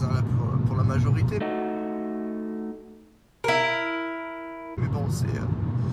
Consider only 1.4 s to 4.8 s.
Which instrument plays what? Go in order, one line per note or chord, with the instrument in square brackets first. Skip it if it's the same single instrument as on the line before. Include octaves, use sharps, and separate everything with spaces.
[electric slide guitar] A3 D#4 F#4
[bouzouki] E4 A#4